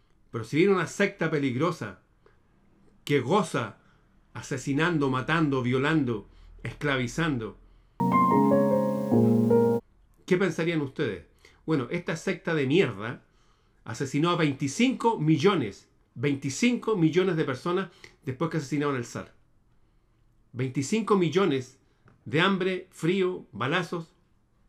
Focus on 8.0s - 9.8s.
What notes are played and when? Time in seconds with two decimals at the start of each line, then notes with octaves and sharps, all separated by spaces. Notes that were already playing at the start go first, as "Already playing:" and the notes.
Already playing: C3 F#3 A#3 A#5
8.12 C6
8.31 C#3 G#3 A#5
8.51 C#5
8.71 C5
9.11 A#2 G#3
9.50 A#4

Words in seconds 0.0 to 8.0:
Pero si viene una secta peligrosa que goza asesinando, matando, violando, esclavizando,